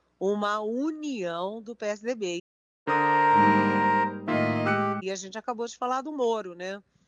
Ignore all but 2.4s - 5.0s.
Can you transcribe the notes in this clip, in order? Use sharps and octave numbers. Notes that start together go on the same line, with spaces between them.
D3 D4 A#4 C5 A#5 D#6
G#2 G3 A#3
A2 D#3 A#3 F4 D#5 E5
G#3 G4 E6 F#6 C#7